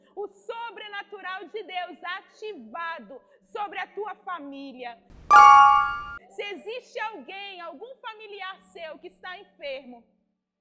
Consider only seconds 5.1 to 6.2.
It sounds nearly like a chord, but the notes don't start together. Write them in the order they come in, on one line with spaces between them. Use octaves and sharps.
D6 G#5 F6 C#6